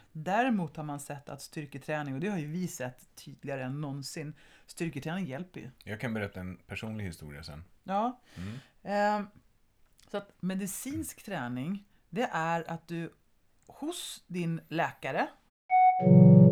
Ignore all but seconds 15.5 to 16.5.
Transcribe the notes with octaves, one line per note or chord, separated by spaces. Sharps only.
F#5
A#2 C#3 E3 F#3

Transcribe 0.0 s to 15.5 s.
Däremot har man sett att styrketräning, och det har ju vi sett tydligare än någonsin, styrketräning hjälper ju. Jag kan berätta en personlig historia sen. Ja. Ehm, så att medicinsk träning, det är att du hos din läkare,